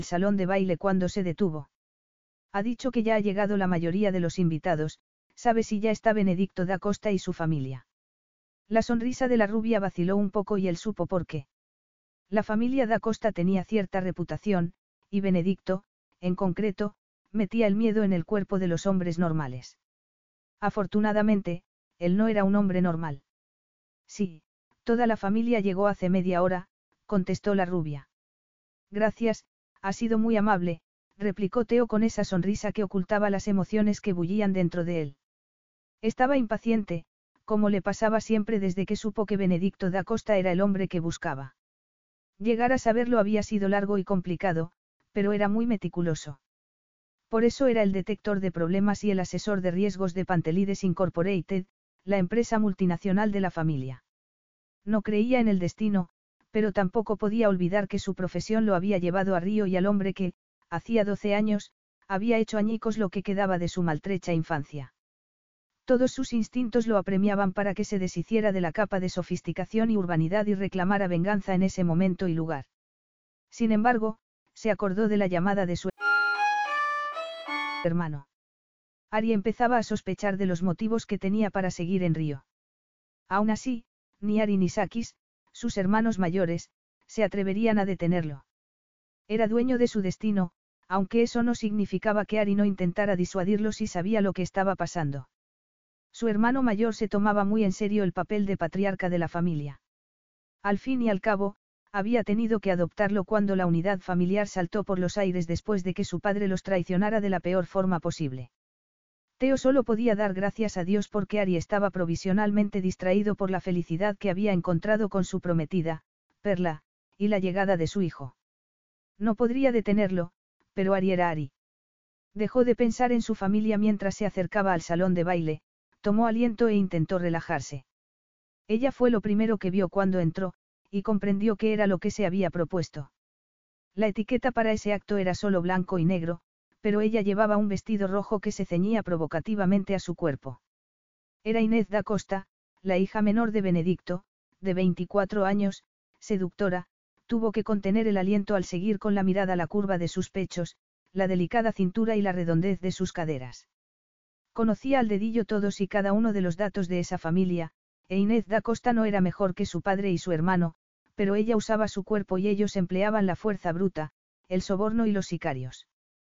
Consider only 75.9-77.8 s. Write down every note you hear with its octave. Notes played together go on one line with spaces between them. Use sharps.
G#4 F6
G#5
D5
E5
D4 C#6